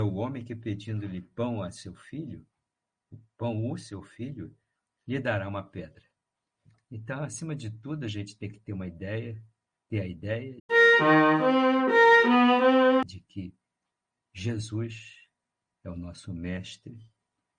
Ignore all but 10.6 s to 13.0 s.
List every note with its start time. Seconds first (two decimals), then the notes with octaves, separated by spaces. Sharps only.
10.72 A#4
11.03 D#3
11.42 C4
11.90 A#4
12.27 B3
12.62 C4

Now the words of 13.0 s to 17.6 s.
de que Jesus é o nosso mestre.